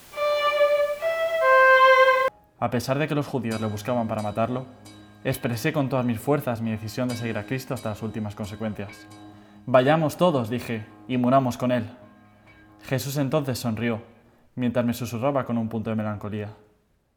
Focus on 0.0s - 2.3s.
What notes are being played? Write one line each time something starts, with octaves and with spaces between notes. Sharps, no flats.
D5
E5
C5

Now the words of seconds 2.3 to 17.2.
a pesar de que los judíos le buscaban para matarlo, expresé con todas mis fuerzas mi decisión de seguir a Cristo hasta las últimas consecuencias. Vayamos todos, dije, y muramos con él. Jesús entonces sonrió, mientras me susurraba con un punto de melancolía.